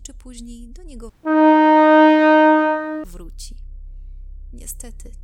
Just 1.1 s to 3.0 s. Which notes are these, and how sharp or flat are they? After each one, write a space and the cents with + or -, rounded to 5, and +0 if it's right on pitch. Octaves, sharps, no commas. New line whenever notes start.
D#4 -10